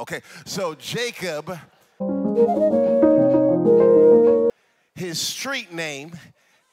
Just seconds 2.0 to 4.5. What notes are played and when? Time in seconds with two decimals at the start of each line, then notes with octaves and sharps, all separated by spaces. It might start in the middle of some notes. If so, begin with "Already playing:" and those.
Already playing: G3 C5
2.09 C#4
2.25 G#3
2.35 G#3 A#4
2.47 F5
2.55 D#4 C#5 D#5
2.71 A#3 C#5
2.87 A#3
3.02 D#4
3.17 C3
3.34 D#4
3.49 F3
3.65 G#3 A#4
3.80 C5
3.96 D#4
4.12 A#3
4.27 C#5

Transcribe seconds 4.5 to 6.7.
his street name,